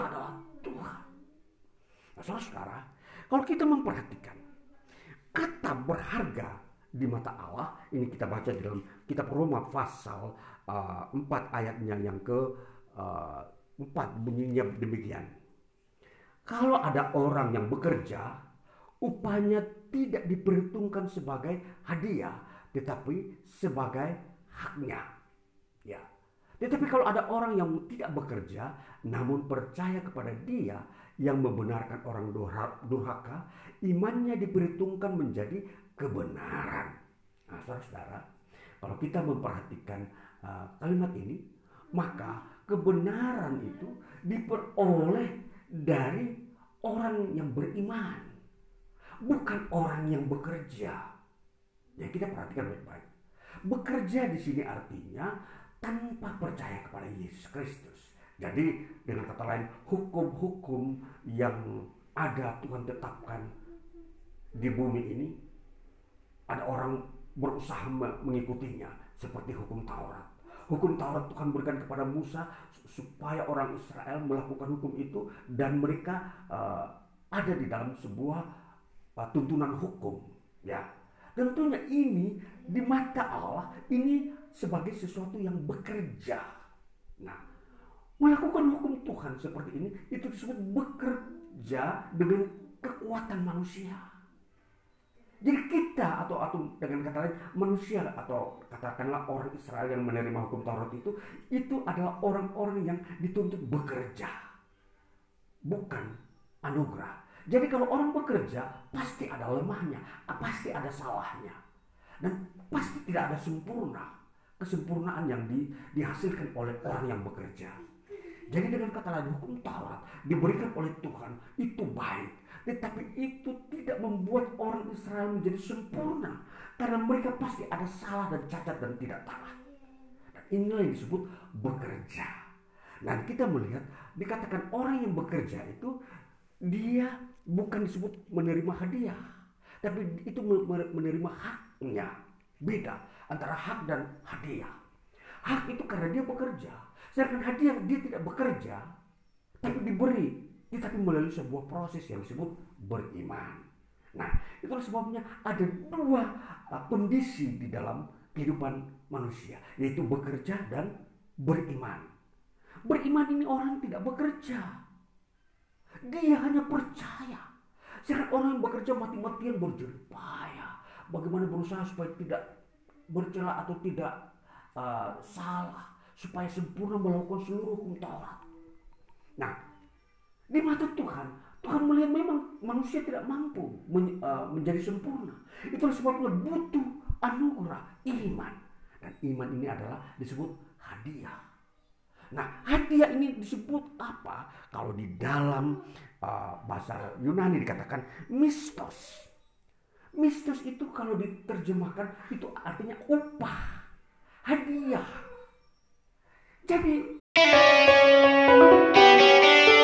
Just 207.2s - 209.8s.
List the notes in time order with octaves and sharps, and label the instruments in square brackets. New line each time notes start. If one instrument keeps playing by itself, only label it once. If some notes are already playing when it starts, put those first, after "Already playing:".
[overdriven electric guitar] E4
D4
[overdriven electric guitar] C#4 [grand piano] D5
[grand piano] C#5
C#5
B4
E4
F#4
[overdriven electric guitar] B3 [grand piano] G4
[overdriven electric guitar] C#4
D4
[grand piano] A4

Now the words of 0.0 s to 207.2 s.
adalah Tuhan. Nah, saudara, kalau kita memperhatikan kata berharga di mata Allah, ini kita baca di dalam kitab Roma pasal uh, 4 ayatnya yang ke uh, Empat bunyinya demikian. Kalau ada orang yang bekerja, upahnya tidak diperhitungkan sebagai hadiah, tetapi sebagai haknya. Ya. Tetapi kalau ada orang yang tidak bekerja, namun percaya kepada dia yang membenarkan orang durhaka, imannya diperhitungkan menjadi kebenaran. Nah, saudara-saudara, kalau kita memperhatikan uh, kalimat ini, maka kebenaran itu diperoleh dari orang yang beriman, bukan orang yang bekerja. Ya kita perhatikan baik-baik. Bekerja di sini artinya tanpa percaya kepada Yesus Kristus. Jadi dengan kata lain hukum-hukum yang ada Tuhan tetapkan di bumi ini ada orang berusaha mengikutinya seperti hukum Taurat. Hukum Taurat Tuhan berikan kepada Musa supaya orang Israel melakukan hukum itu dan mereka uh, ada di dalam sebuah uh, tuntunan hukum ya. Tentunya ini di mata Allah ini sebagai sesuatu yang bekerja. Nah melakukan hukum Tuhan seperti ini itu disebut bekerja dengan kekuatan manusia jadi kita atau atau dengan kata lain manusia atau katakanlah orang Israel yang menerima hukum Taurat itu itu adalah orang-orang yang dituntut bekerja. Bukan anugerah. Jadi kalau orang bekerja pasti ada lemahnya, pasti ada salahnya. Dan pasti tidak ada sempurna. Kesempurnaan yang di, dihasilkan oleh orang yang bekerja. Jadi dengan kata lain hukum Taurat diberikan oleh Tuhan itu baik. Tetapi itu tidak membuat orang Israel menjadi sempurna. Karena mereka pasti ada salah dan cacat dan tidak taat. Dan inilah yang disebut bekerja. Dan kita melihat dikatakan orang yang bekerja itu dia bukan disebut menerima hadiah, tapi itu menerima haknya. Beda antara hak dan hadiah. Hak itu karena dia bekerja, sedangkan hadiah dia tidak bekerja, tapi diberi, tetapi melalui sebuah proses yang disebut beriman. Nah, itulah sebabnya ada dua uh, kondisi di dalam kehidupan manusia, yaitu bekerja dan beriman. Beriman ini orang tidak bekerja. Dia hanya percaya. Sedangkan orang yang bekerja mati-matian berjerih payah. Bagaimana berusaha supaya tidak bercela atau tidak uh, salah. Supaya sempurna melakukan seluruh hukum Taurat. Nah, di mata Tuhan, Tuhan melihat memang manusia tidak mampu men, uh, menjadi sempurna. Itulah sebabnya butuh anugerah iman. Dan iman ini adalah disebut hadiah. Nah, hadiah ini disebut apa? Kalau di dalam uh, bahasa Yunani dikatakan mistos. Mistos itu kalau diterjemahkan itu artinya upah, hadiah. Jadi